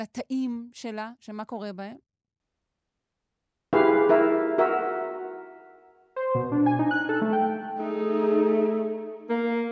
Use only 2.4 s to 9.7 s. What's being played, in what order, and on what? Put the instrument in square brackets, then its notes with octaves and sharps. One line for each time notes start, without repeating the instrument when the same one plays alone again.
[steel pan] E4 F4 G4 G#4 B4 F5
E4 A#4 E5
F#4 A#4 E5
[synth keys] C5
B2
D4
G#5
D#4
F#6
A4
A3
G5
[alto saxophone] A3 [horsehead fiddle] D#4 G#4
[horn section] A#3